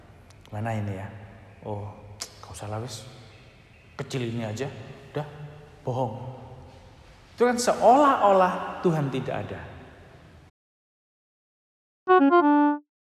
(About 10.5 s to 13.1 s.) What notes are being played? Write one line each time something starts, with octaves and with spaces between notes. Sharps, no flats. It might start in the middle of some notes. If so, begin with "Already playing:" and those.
F#4
C#4
F4
D4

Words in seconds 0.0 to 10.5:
Mana ini ya? Oh, kau salah wis. Kecil ini aja, udah bohong. Itu kan seolah-olah Tuhan tidak ada.